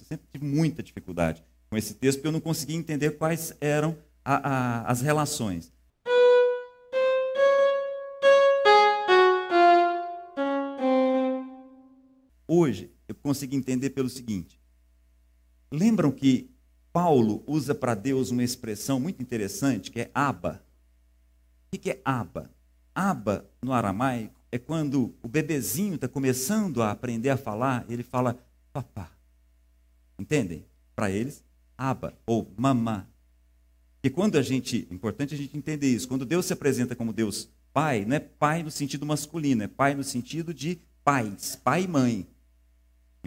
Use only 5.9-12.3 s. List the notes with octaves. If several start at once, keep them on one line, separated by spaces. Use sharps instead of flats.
B4
C5
C#5
C#5
G#4
F#4
F4
C#4
C4